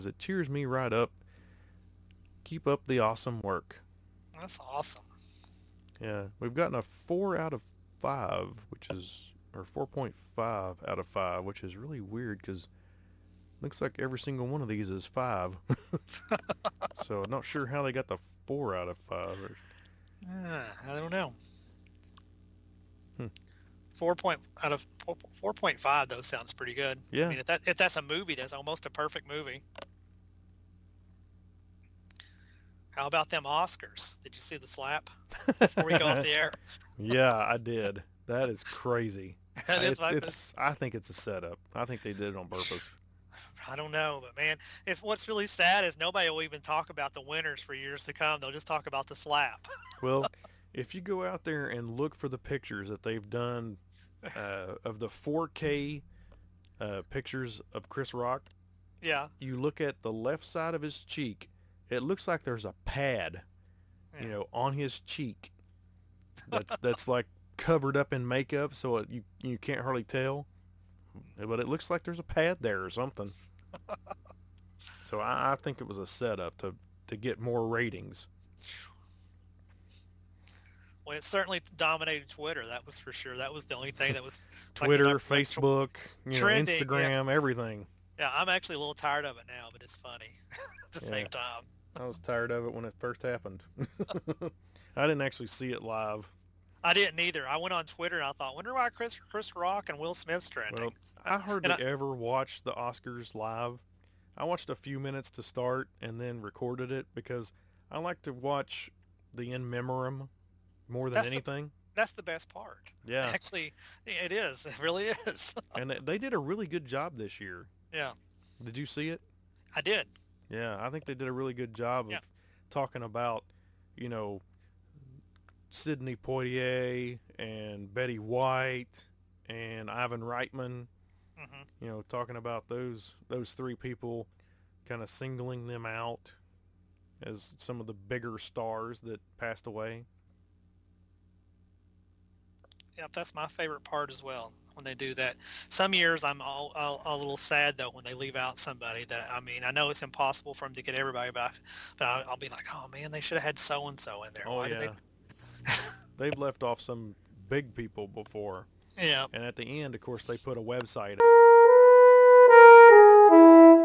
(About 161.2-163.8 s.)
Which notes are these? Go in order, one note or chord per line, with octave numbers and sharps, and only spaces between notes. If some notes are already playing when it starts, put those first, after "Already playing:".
Already playing: A#4
B4
A#4
G#4
E4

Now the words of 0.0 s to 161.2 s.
it cheers me right up. Keep up the awesome work. that's awesome. Yeah, we've gotten a four out of five, which is or four point five out of five, which is really weird because looks like every single one of these is five. so I'm not sure how they got the four out of five. Or, Uh, I don't know. Hmm. Four point out of four, four point five though sounds pretty good. Yeah. I mean, if that if that's a movie, that's almost a perfect movie. How about them Oscars? Did you see the slap before we go off the air? yeah, I did. That is crazy. That is It- like- it's. I think it's a setup. I think they did it on purpose. I don't know, but man, it's what's really sad is nobody will even talk about the winners for years to come. They'll just talk about the slap. Well, if you go out there and look for the pictures that they've done uh, of the 4K uh, pictures of Chris Rock, yeah. you look at the left side of his cheek, it looks like there's a pad, you know, on his cheek. That's that's like covered up in makeup, so it, you you can't hardly tell. But it looks like there's a pad there or something. So I, I think it was a setup to to get more ratings. Well, it certainly dominated Twitter. That was for sure. That was the only thing that was Twitter, like, Facebook, you know, trending, yeah. Instagram, everything. Yeah, I'm actually a little tired of it now, but it's funny at the Yeah. same time. I was tired of it when it first happened. I didn't actually see it live. I didn't either. I went on Twitter and I thought, wonder why Chris Chris Rock and Will Smith's trending. Well, I hardly I- ever watched the Oscars live. I watched a few minutes to start and then recorded it because I like to watch the in memoriam more than That's the- anything. That's the best part. Yeah, Actually, it is. It really is. and they- did a really good job this year. yeah, Did you see it? I did. Yeah, I think they did a really good job of Yeah. talking about, you know, Sidney Poitier and Betty White and Ivan Reitman. hmm You know, talking about those those three people, kind of singling them out as some of the bigger stars that passed away. Yep, that's my favorite part as well when they do that. Some years I'm all, all, a little sad though when they leave out somebody that I mean I know it's impossible for them to get everybody, but I, but I'll, I'll be like, oh man, they should have had so and so in there. Oh Why yeah, did they've left off some big people before. Yeah, And at the end, of course, they put a website